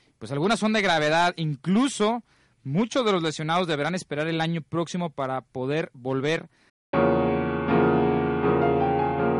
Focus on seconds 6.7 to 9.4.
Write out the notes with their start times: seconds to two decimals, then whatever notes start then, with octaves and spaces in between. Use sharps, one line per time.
6.93 E2 C#3 F3 A#3 C#5
7.68 E2 C#3 F3 A#3
8.43 E2 C#3 F3 A#3
8.62 F5
8.80 G5
8.99 G#5
9.18 C#3 F3 A#3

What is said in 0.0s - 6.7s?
Pues algunas son de gravedad, incluso muchos de los lesionados deberán esperar el año próximo para poder volver